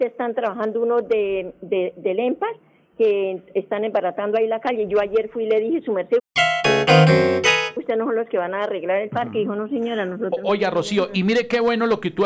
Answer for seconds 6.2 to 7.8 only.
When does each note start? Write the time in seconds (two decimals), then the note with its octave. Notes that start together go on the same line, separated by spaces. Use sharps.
6.36 E5 F5 C6 C#6
6.64 C#2 A3 G#5
6.87 D#3 B3 C4 F4
7.07 F#2 C4
7.44 A4 B4 D#5 G#5 A#5